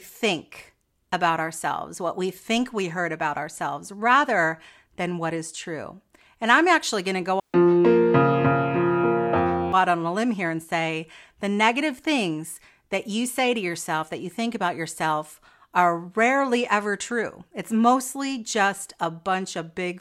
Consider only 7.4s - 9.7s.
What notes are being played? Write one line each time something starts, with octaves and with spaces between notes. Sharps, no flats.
F3
A#3
C#3
C#3
F3
A#3
F2